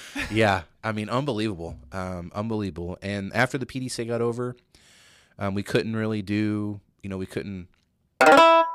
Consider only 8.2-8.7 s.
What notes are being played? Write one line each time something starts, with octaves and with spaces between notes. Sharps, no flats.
C3
D#3
C#4
E4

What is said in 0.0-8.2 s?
yeah. I mean, unbelievable, um, unbelievable. And after the PDC got over, um, we couldn't really do. You know, we couldn't